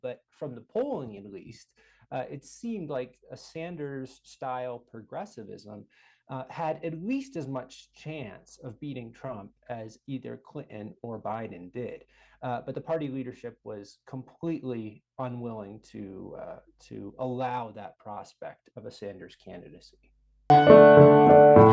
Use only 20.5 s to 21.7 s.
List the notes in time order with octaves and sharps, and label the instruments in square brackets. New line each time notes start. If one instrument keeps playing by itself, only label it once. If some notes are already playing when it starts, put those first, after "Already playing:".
Already playing: [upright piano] D3 F#5
A3 D4
D3
A3 D4
A2